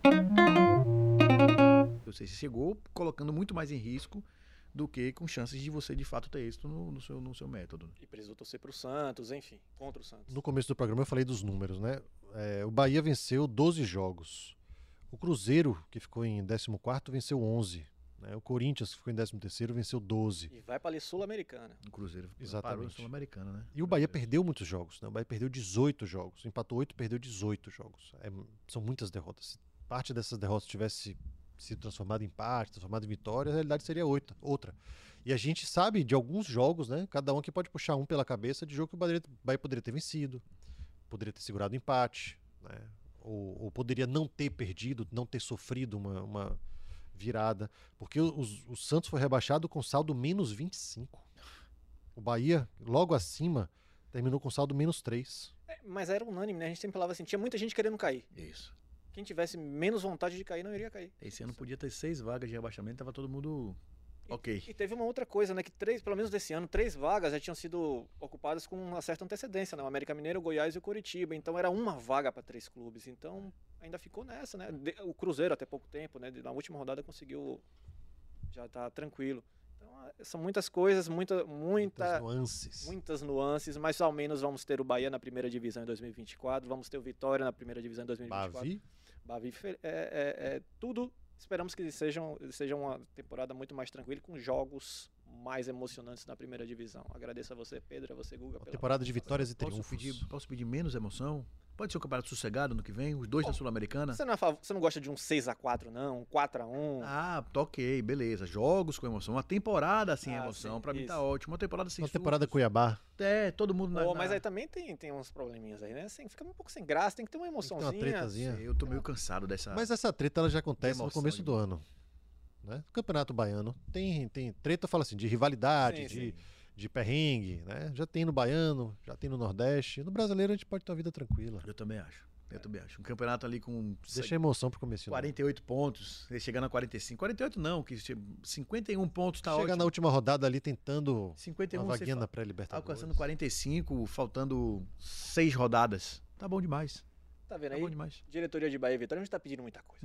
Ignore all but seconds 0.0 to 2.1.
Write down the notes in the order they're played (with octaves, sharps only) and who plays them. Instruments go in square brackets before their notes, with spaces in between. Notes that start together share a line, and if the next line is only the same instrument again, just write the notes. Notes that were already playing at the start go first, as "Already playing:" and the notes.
[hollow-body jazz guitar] C#4
[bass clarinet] F#3 [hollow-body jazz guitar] D#4
[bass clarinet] G#3
[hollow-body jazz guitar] F4
[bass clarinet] F3 [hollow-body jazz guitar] D#4
[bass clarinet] F#3 [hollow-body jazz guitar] F4
[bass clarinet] G#2
C3
A#2
[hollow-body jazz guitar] D#4
C4
C#4
D#4
[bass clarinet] A#2 [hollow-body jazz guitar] C#4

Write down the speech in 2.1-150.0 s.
Ou seja, chegou colocando muito mais em risco do que com chances de você de fato ter êxito no, no seu, no seu método. E precisou torcer para o Santos, enfim, contra o Santos. No começo do programa eu falei dos números, né? É, o Bahia venceu 12 jogos. O Cruzeiro, que ficou em 14, venceu 11. né? O Corinthians, que ficou em 13, venceu 12. E vai para a Sul-Americana. O Cruzeiro Exatamente. Sul-Americano, né? E o Bahia perdeu muitos jogos. Né? O Bahia perdeu 18 jogos. Empatou 8, perdeu 18 jogos. É, são muitas derrotas. Se parte dessas derrotas tivesse se transformado em empate, transformado em vitória, a realidade seria oita- outra. E a gente sabe de alguns jogos, né? Cada um aqui pode puxar um pela cabeça de jogo que o Bahia, Bahia poderia ter vencido, poderia ter segurado o empate, né? Ou, ou poderia não ter perdido, não ter sofrido uma, uma virada. Porque os- o Santos foi rebaixado com saldo menos 25. O Bahia, logo acima, terminou com saldo menos 3. É, mas era unânime, né? A gente sempre falava assim: tinha muita gente querendo cair. Isso. Quem tivesse menos vontade de cair não iria cair. Esse ano podia ter seis vagas de rebaixamento, tava todo mundo ok. E teve uma outra coisa, né? Que três, pelo menos desse ano, três vagas já tinham sido ocupadas com uma certa antecedência, né? O América Mineiro, o Goiás e o Curitiba. Então era uma vaga para três clubes. Então ainda ficou nessa, né? De- O Cruzeiro até pouco tempo, né? Na última rodada conseguiu já tá tranquilo. Então é, são muitas coisas, muita, muita, Muitas nuances. muitas nuances, mas ao menos vamos ter o Bahia na primeira divisão em 2024, vamos ter o Vitória na primeira divisão em 2024. Bavi, Bavi é, é- é tudo. Esperamos que sejam, seja uma temporada muito mais tranquila, com jogos mais emocionantes na primeira divisão. Agradeço a você, Pedro, a você, Guga, uma pela temporada de vitórias e Posso triunfos. pedir, posso pedir menos emoção? Pode ser um campeonato sossegado no que vem? Os dois da Sul-Americana? Você não, é a você não gosta de um 6x4, não? Um 4x1? Ah, tá ok, beleza. Jogos com emoção. Uma temporada sem Ah, emoção, sim, pra mim tá ótimo. Uma temporada sem Uma temporada. Cuiabá. É, todo mundo na, Pô, na- mas aí também tem, tem uns probleminhas aí, né? Assim, fica um pouco sem graça, tem que ter uma Tem emoçãozinha. uma tretazinha. Eu tô meio cansado dessa. Mas essa treta ela já acontece no começo de do ano. Né? O Campeonato Baiano tem, tem treta, fala assim, de rivalidade, Sim, de, de perrengue, né? Já tem no Baiano, já tem no Nordeste. No brasileiro a gente pode ter uma vida tranquila. Eu também acho. Eu também acho. Um campeonato ali com Deixa a emoção pro começo. 48 pontos, ele chegando a 45. 48 não, que che- 51 pontos tá Chega ótimo. na última rodada ali tentando 51 uma vaguinha na pré-libertadores. Alcançando 45, faltando 6 rodadas. Tá bom demais. Tá vendo Tá aí? bom demais. Diretoria de Bahia e Vitória, a gente tá pedindo muita coisa.